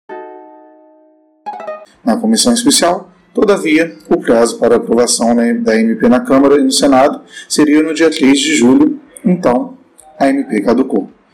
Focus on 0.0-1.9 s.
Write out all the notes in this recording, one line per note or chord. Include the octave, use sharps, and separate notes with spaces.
D#4 F#4 A4
G#5
F#5
E5
D#5